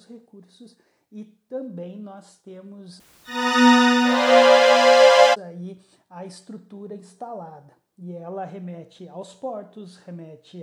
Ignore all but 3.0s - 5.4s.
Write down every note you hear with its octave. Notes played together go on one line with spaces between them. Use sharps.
B3 A#5 D#6 F#6 A6 A#6
C5 D5 F5 G#5 B5 C6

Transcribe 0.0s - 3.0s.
recursos e também nós temos